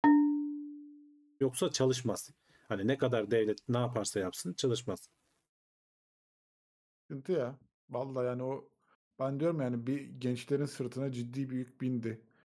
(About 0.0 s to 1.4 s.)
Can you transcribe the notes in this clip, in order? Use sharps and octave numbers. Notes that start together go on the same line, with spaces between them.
D4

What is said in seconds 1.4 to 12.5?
yoksa çalışmaz. Hani ne kadar devlet ne yaparsa yapsın çalışmaz. Sıkıntı ya. Vallahi yani o ben diyorum yani bir gençlerin sırtına ciddi bir yük bindi.